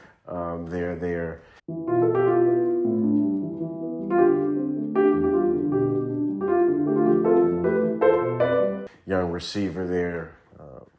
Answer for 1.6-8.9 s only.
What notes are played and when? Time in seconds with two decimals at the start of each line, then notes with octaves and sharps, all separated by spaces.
1.68 E3
1.87 B2 F4
2.02 B2 A4
2.15 G4
2.26 E4 F4
2.45 B3
2.65 F4
2.85 A2
3.03 D4
3.23 G3
3.42 E3
3.60 E3
3.80 B3
3.99 G3
4.10 F4
4.18 D3 G4
4.37 D3
4.56 C4
4.76 A3
4.94 D4 G4
5.14 E2
5.24 G4
5.33 G3 F4
5.53 D3
5.71 B2 G4
5.91 B2
6.09 D4
6.29 G3
6.41 G4
6.48 E4 F4
6.68 D3
6.86 A3 G4
6.96 F4
7.06 F3 G4
7.24 C4 F4 A4
7.44 F2
7.64 A3 G4 B4
7.83 E3
8.01 F4 A4 C5
8.21 B2
8.40 C4 B4 D5
8.60 G3